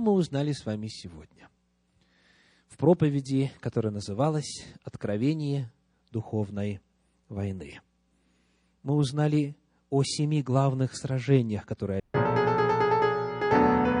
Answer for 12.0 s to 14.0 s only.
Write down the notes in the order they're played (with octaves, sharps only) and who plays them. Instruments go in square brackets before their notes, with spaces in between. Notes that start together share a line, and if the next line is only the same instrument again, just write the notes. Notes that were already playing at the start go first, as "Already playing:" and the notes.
[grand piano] B1 A#2 F3 G#4
A4
G#4
A4
G#4
A4
G#4
A4
G#4
G#4
E1 D2 D3 F#3 B3 A4
B4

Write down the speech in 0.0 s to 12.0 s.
мы узнали с вами сегодня? В проповеди, которая называлась «Откровение духовной войны». Мы узнали о семи главных сражениях, которые